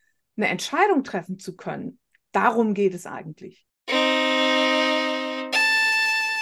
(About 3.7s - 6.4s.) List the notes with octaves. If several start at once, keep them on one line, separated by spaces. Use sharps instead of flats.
C4 D#4
A5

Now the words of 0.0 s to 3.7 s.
eine Entscheidung treffen zu können, darum geht es eigentlich.